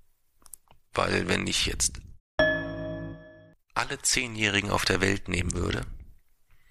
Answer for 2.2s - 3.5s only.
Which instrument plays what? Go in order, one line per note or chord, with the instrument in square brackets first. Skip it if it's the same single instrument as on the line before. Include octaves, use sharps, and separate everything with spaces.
[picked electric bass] G#1 E3 C#4 [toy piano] D#5